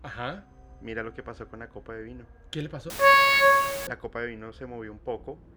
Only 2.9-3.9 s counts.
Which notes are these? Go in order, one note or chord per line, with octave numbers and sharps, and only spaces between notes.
C#5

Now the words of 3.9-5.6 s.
La copa de vino se movió un poco